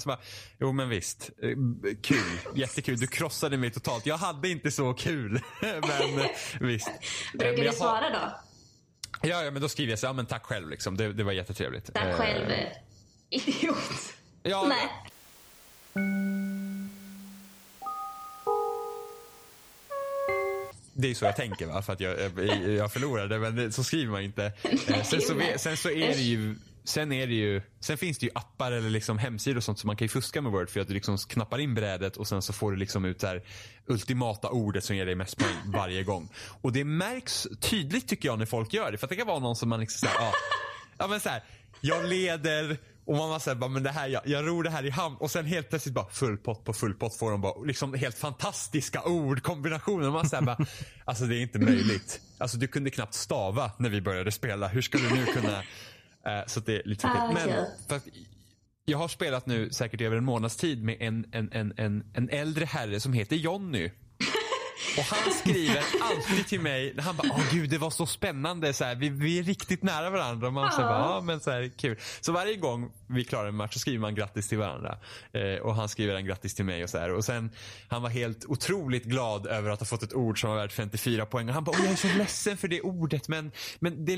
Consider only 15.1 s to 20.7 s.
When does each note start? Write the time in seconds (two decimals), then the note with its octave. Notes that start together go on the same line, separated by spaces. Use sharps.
15.96 G3 F#6 C#7
17.82 G5 D#6
18.47 G#4 A#4 G5 G#5 B5 D#6
19.91 C#5
20.28 G4 C7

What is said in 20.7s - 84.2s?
det är så jag tänker va, för att jag, jag, förlorade, men så skriver man inte. Sen, så, sen så är det ju Sen, är det ju, sen finns det ju appar eller liksom hemsidor och sånt som man kan ju fuska med Word för att du liksom knappar in brädet och sen så får du liksom ut det här ultimata ordet som ger dig mest poäng varje gång. Och det märks tydligt tycker jag när folk gör det. För att det kan vara någon som man liksom såhär, ja, ja men såhär, jag leder och man var såhär, men det här, jag, jag ror det här i hamn och sen helt plötsligt bara full pott på full pott får de bara liksom helt fantastiska ordkombinationer. Och Man såhär bara, alltså det är inte möjligt. Alltså du kunde knappt stava när vi började spela. Hur ska du nu kunna? Eh, så det är lite Ah, tråkigt. Men att, jag har spelat nu säkert över en månads tid med en, en, en, en, en äldre herre som heter Jonny. Och han skriver alltid till mig, han bara, åh gud det var så spännande, så här, vi, vi är riktigt nära varandra. Och man säger bara, ja men så här, kul. Så varje gång vi klarar en match så skriver man grattis till varandra. Eh, och han skriver en grattis till mig och så här. Och sen, han var helt otroligt glad över att ha fått ett ord som var värt 54 poäng. Och han bara, åh jag är så ledsen för det ordet men, men det är